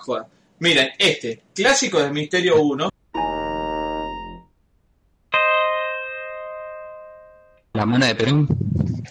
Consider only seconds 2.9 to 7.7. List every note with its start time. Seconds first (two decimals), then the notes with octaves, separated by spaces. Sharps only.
3.15 F1 D#2 E4 G#5 A#5
5.34 C5 D#5